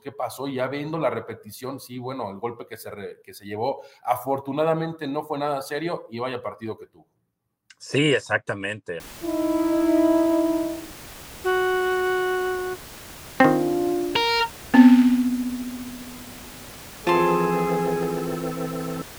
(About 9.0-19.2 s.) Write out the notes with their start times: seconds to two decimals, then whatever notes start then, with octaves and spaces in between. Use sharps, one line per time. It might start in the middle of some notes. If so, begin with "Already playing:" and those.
9.24 D#4 E4
11.44 F#4
13.40 D#3 C4 D4 F4
14.16 A#4
14.74 B3 C4
17.07 E3 F3 C4 G#4 A4 A5 C6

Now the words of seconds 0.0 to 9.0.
¿qué pasó? Y ya viendo la repetición, sí, bueno, el golpe que se, que se llevó, afortunadamente no fue nada serio y vaya partido que tuvo. Sí, exactamente.